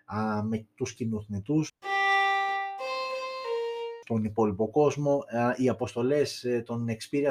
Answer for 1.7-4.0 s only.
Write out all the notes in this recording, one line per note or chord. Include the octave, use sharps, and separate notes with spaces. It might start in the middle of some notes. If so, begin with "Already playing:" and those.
G4
C5
C5
A#4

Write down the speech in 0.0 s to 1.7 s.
με τους κοινοτνητούς,